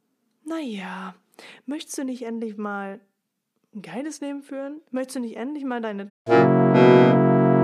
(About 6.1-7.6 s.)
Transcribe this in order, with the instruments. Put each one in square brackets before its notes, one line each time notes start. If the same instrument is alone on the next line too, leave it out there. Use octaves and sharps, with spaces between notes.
[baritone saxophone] A#2 [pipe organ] C#3 F#3 A#3 E4
[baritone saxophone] B2